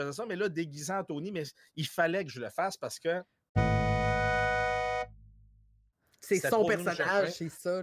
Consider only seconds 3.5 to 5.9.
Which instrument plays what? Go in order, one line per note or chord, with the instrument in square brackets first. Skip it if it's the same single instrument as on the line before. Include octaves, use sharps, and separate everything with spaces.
[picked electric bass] G#1 A2 [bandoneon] B4 D#5 F#5